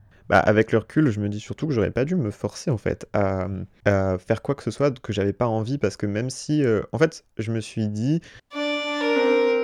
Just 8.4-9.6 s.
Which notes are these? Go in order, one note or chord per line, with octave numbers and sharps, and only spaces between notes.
D4 D5
D4
A#4
C4